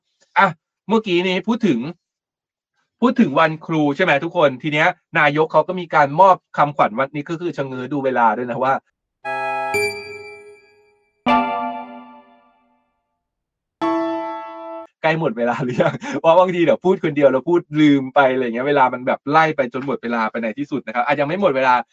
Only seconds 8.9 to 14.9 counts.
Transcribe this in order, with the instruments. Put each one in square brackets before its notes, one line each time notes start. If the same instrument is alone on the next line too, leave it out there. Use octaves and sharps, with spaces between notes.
[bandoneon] C3 E5 [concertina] G#5
[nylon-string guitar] G#4 [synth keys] D7
[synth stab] B3 G4 D5 F5 A5
[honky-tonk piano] E4 [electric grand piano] A5 C#6